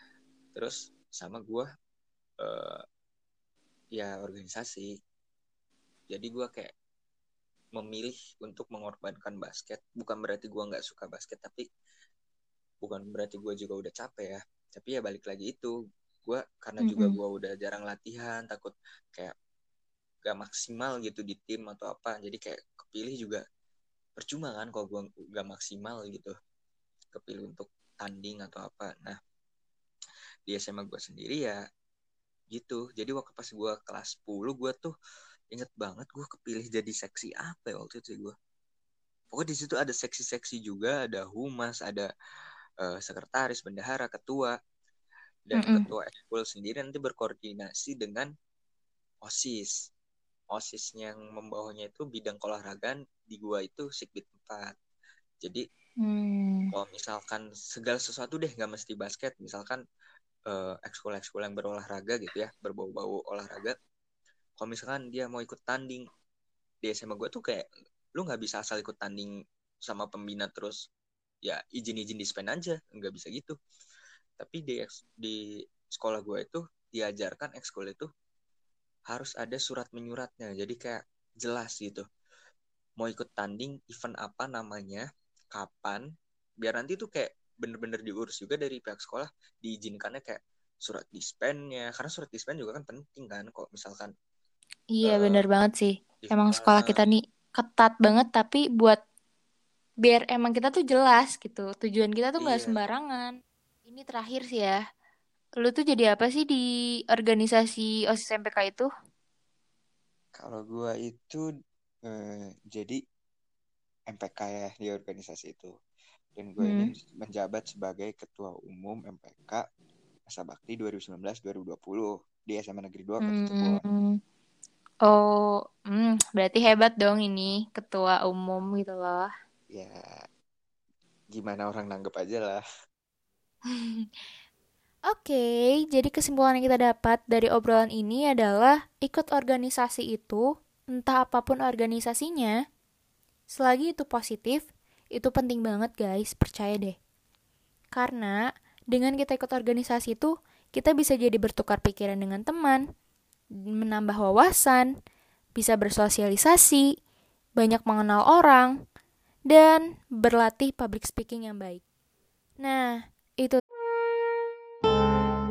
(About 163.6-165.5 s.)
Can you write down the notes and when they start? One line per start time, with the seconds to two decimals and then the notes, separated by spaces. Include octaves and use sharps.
163.72 A#4
164.84 C#2 G#3 C4 A4